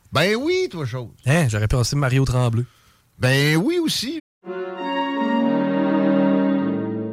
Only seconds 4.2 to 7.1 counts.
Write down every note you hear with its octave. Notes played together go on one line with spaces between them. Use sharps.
F#3 F4
C#4 C#5 A#5
G#3 A#3 A#5
D#3 G3 D#4
A2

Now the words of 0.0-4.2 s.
Ben oui, toi, chose. Hein, j'aurais pensé Mario Tremblay. Ben oui aussi.